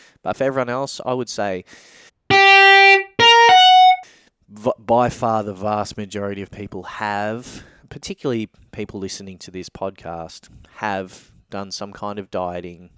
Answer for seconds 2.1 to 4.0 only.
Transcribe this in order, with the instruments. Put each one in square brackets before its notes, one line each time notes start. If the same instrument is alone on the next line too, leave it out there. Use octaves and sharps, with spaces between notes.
[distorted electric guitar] G4
A#4
F#5